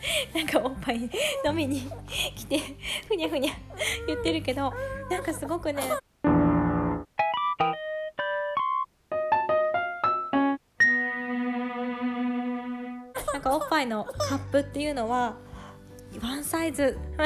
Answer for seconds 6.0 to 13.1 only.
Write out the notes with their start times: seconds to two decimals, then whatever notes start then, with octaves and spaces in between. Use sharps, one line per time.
6.24 A#1 E2 D4
7.19 E5 G#5
7.34 B5 D6
7.60 E3 E4 A#4 G5 D#6
7.73 D#5
8.19 D5 B5 G6
8.57 C6 C#6
9.12 D#5
9.32 A5
9.49 D#5
9.74 F5
10.04 E6
10.33 C#4
10.80 B3 A#6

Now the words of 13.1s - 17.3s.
なんかおっぱいのカップっていうのはワンサイズ